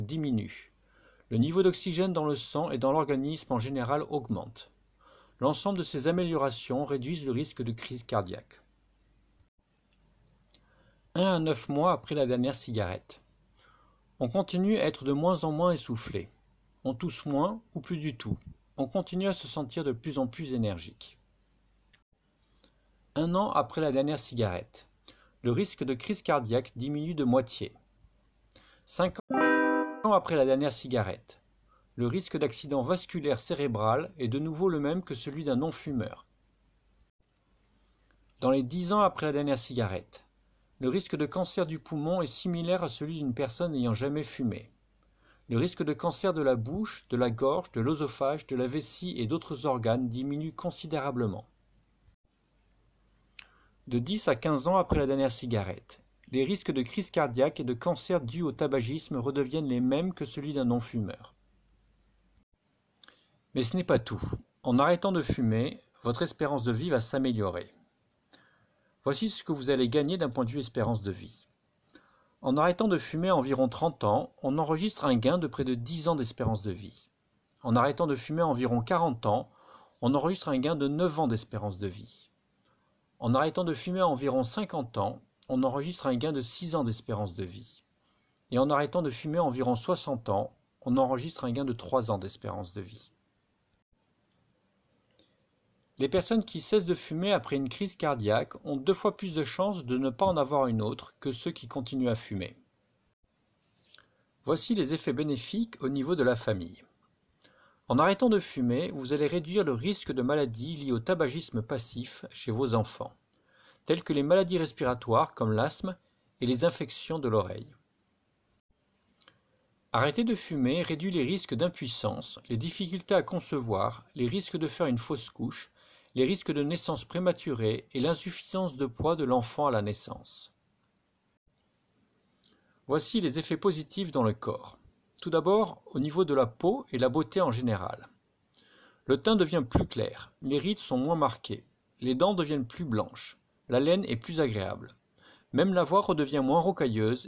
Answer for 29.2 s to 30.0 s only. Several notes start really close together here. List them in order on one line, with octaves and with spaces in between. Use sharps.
C4 G4 D#4 B4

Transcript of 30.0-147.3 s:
ans après la dernière cigarette, le risque d'accident vasculaire cérébral est de nouveau le même que celui d'un non-fumeur. Dans les dix ans après la dernière cigarette, le risque de cancer du poumon est similaire à celui d'une personne n'ayant jamais fumé. Le risque de cancer de la bouche, de la gorge, de l'œsophage, de la vessie et d'autres organes diminue considérablement. De 10 à 15 ans après la dernière cigarette, les risques de crise cardiaque et de cancer dus au tabagisme redeviennent les mêmes que celui d'un non-fumeur. Mais ce n'est pas tout. En arrêtant de fumer, votre espérance de vie va s'améliorer. Voici ce que vous allez gagner d'un point de vue espérance de vie. En arrêtant de fumer environ 30 ans, on enregistre un gain de près de 10 ans d'espérance de vie. En arrêtant de fumer environ 40 ans, on enregistre un gain de 9 ans d'espérance de vie. En arrêtant de fumer environ 50 ans, on enregistre un gain de 6 ans d'espérance de vie. Et en arrêtant de fumer environ 60 ans, on enregistre un gain de 3 ans d'espérance de vie. Les personnes qui cessent de fumer après une crise cardiaque ont deux fois plus de chances de ne pas en avoir une autre que ceux qui continuent à fumer. Voici les effets bénéfiques au niveau de la famille. En arrêtant de fumer, vous allez réduire le risque de maladies liées au tabagisme passif chez vos enfants telles que les maladies respiratoires comme l'asthme et les infections de l'oreille. Arrêter de fumer réduit les risques d'impuissance, les difficultés à concevoir, les risques de faire une fausse couche, les risques de naissance prématurée et l'insuffisance de poids de l'enfant à la naissance. Voici les effets positifs dans le corps. Tout d'abord, au niveau de la peau et la beauté en général. Le teint devient plus clair, les rides sont moins marquées, les dents deviennent plus blanches, la laine est plus agréable. Même la voix redevient moins rocailleuse